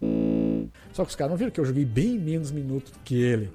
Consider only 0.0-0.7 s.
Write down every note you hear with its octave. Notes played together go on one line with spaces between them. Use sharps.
A1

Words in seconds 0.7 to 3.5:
Só que os caras não viram que eu joguei bem menos minutos que ele.